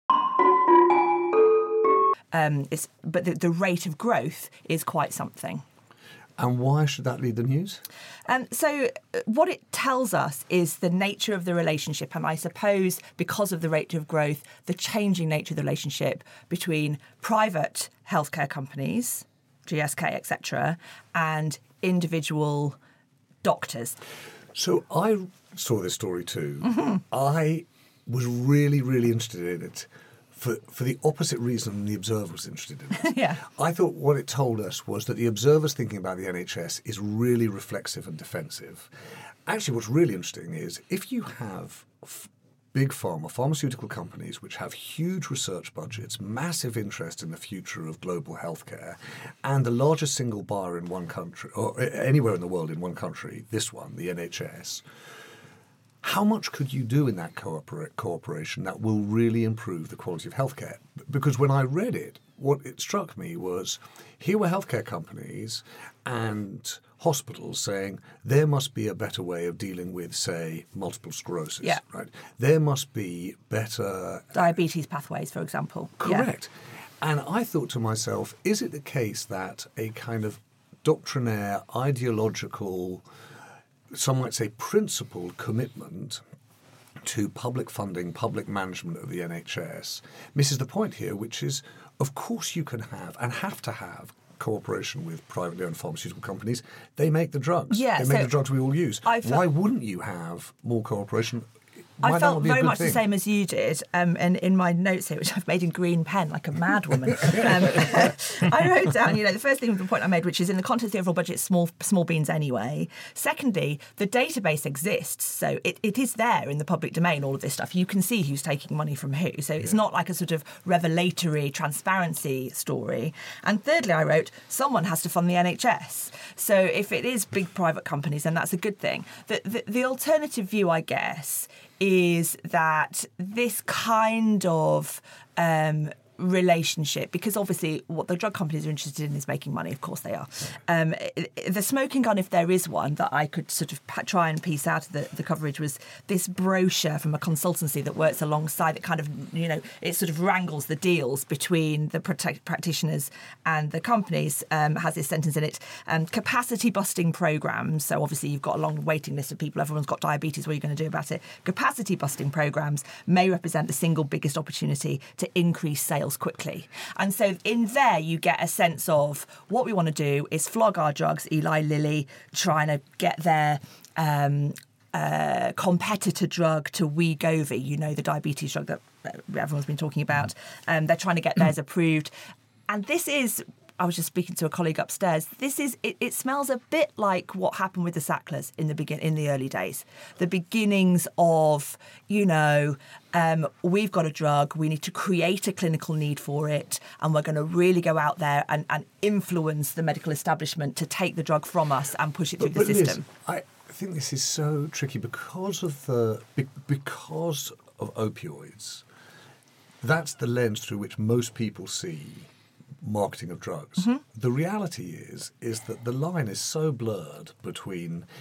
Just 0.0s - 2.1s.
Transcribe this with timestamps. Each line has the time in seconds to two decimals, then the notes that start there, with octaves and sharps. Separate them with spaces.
0.10 C6
0.39 F#4
0.68 F4
0.90 G#5
1.33 A4
1.84 G4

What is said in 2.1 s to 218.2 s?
um, but the, the rate of growth is quite something. And why should that lead the news? Um, so, uh, what it tells us is the nature of the relationship, and I suppose because of the rate of growth, the changing nature of the relationship between private healthcare companies, GSK, etc., and individual doctors. So I saw this story too. I was really, really interested in it for, for the opposite reason the Observer was interested in yeah. I thought what it told us was that the Observer's thinking about the NHS is really reflexive and defensive. Actually, what's really interesting is if you have f- big pharma, pharmaceutical companies, which have huge research budgets, massive interest in the future of global healthcare, and the largest single buyer in one country, or anywhere in the world in one country, this one, the NHS, how much could you do in that coopera- cooperation that will really improve the quality of healthcare? Because when I read it, what it struck me was here were healthcare companies and hospitals saying there must be a better way of dealing with, say, multiple sclerosis. Yeah. Right. There must be better uh, Diabetes pathways, for example. Yeah. Correct. And I thought to myself, is it the case that a kind of doctrinaire, ideological, some might say principled commitment to public funding, public management of the NHS misses the point here, which is, of course, you can have and have to have cooperation with privately owned pharmaceutical companies. They make the drugs. Yeah, they make so the drugs we all use. I felt- Why wouldn't you have more cooperation? I felt not be a very much the same as you did, um, and in my notes here, which I've made in green pen like a madwoman, um, I wrote down, you know, the first thing, the point I made, which is in the context of the overall budget, small small beans anyway. Secondly, the database exists, so it, it is there in the public domain. All of this stuff, you can see who's taking money from who, so it's not like a sort of revelatory transparency story. And thirdly, I wrote, someone has to fund the NHS. So if it is big private companies, then that's a good thing. The the, the alternative view, I guess, is that this kind of um, relationship, because obviously what the drug companies are interested in is making money, of course they are. Um, the smoking gun, if there is one that I could sort of try and piece out of the, the coverage, was this brochure from a consultancy that works alongside that kind of, you know, it sort of wrangles the deals between the protect- practitioners and the companies, um, has this sentence in it um, capacity busting programs. So obviously you've got a long waiting list of people, everyone's got diabetes, what are you going to do about it? Capacity busting programs may represent the single biggest opportunity to increase sales quickly. And so in there, you get a sense of what we want to do is flog our drugs, Eli Lilly, trying to get their um, uh, competitor drug to Wegovy, you know, the diabetes drug that uh, everyone's been talking about. Um, they're trying to get theirs approved. And this is I was just speaking to a colleague upstairs. This is it, it, smells a bit like what happened with the Sacklers in the begin in the early days. The beginnings of, you know, um, we've got a drug, we need to create a clinical need for it, and we're going to really go out there and, and influence the medical establishment to take the drug from us and push it through but, the system. Liz, I think this is so tricky because of the because of opioids. That's the lens through which most people see marketing of drugs. Mm-hmm. The reality is is that the line is so blurred between